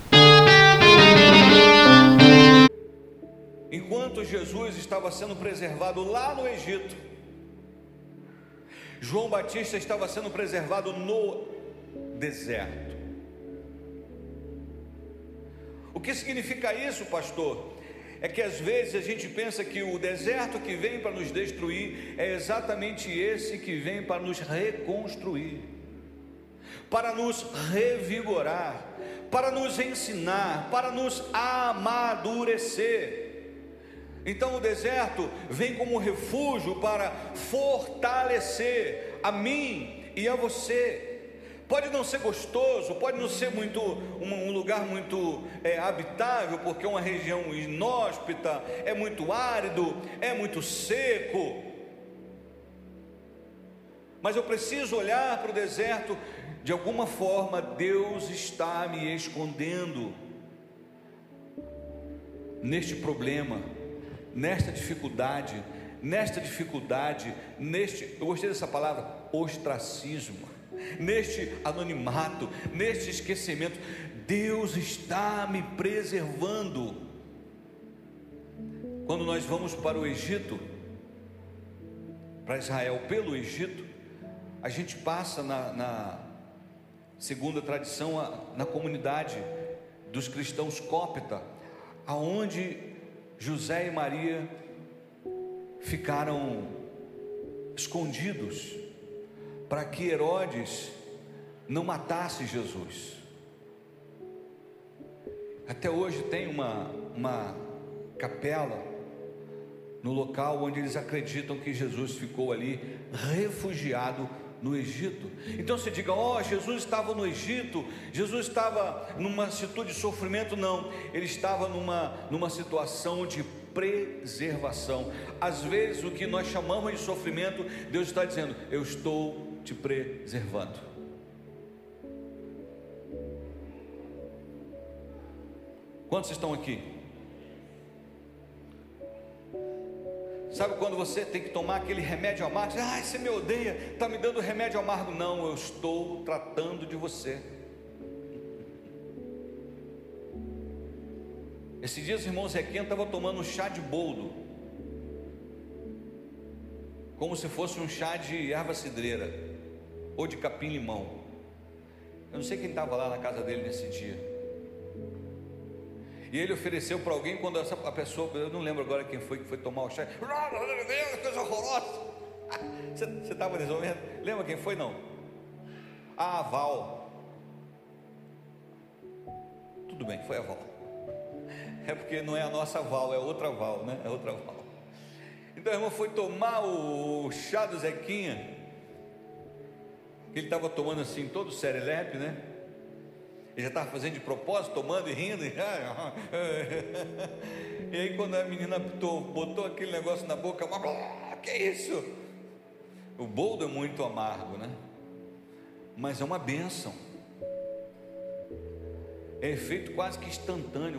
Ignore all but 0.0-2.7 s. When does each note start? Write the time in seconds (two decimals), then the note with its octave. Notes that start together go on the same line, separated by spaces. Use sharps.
0.13 D3 D4 G#4
0.48 G4
0.82 G#3 F4
0.98 G3 D#4
1.05 G#3
1.16 D4
1.28 G3
1.33 D#4
1.42 C4
1.51 G#3 D4
1.85 C3 C4
2.19 D3 C4 D4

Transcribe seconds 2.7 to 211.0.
Enquanto Jesus estava sendo preservado lá no Egito, João Batista estava sendo preservado no deserto. O que significa isso, pastor? É que às vezes a gente pensa que o deserto que vem para nos destruir é exatamente esse que vem para nos reconstruir, para nos revigorar, para nos ensinar, para nos amadurecer. Então o deserto vem como refúgio para fortalecer a mim e a você. Pode não ser gostoso, pode não ser muito um, lugar muito é, habitável, porque é uma região inóspita, é muito árido, é muito seco. Mas eu preciso olhar para o deserto, de alguma forma Deus está me escondendo neste problema, nesta dificuldade, nesta dificuldade, neste, eu gostei dessa palavra, ostracismo neste anonimato, neste esquecimento. Deus está me preservando. Quando nós vamos para o Egito, para Israel pelo Egito, a gente passa na, na segunda tradição, na comunidade dos cristãos cópita, aonde José e Maria ficaram escondidos para que Herodes não matasse Jesus. Até hoje tem uma, uma capela no local onde eles acreditam que Jesus ficou ali refugiado no Egito. Então você diga: "Ó, oh, Jesus estava no Egito, Jesus estava numa situação de sofrimento", não. Ele estava numa numa situação de preservação. Às vezes o que nós chamamos de sofrimento, Deus está dizendo: "Eu estou te preservando. Quantos estão aqui? Sabe quando você tem que tomar aquele remédio amargo? Ah, você me odeia, está me dando remédio amargo. Não, eu estou tratando de você. Esses dias, irmão Zequinha estava tomando um chá de boldo, como se fosse um chá de erva cidreira ou de capim-limão. Eu não sei quem estava lá na casa dele nesse dia. E ele ofereceu para alguém quando essa a pessoa, eu não lembro agora quem foi que foi tomar o chá. Coisa horrorosa. Você estava resolvendo? Lembra quem foi? Não. A Val. Tudo bem, foi a Val. É porque não é a nossa Val, é outra Val, né? É outra Val. Então a irmã foi tomar o chá do Zequinha ele estava tomando assim todo serelepe, né? Ele já estava fazendo de propósito, tomando e rindo. E, aí quando a menina botou, botou aquele negócio na boca, que é isso? O boldo é muito amargo, né? Mas é uma bênção. É efeito quase que instantâneo.